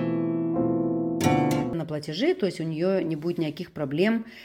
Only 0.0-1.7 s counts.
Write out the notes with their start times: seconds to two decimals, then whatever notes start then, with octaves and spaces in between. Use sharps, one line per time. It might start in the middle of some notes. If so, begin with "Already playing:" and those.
Already playing: B2 E3 A3 C4 F4
0.54 B2 A3 C4 F4
1.21 C3
1.24 B2 D3 A3 C4 F4
1.51 F3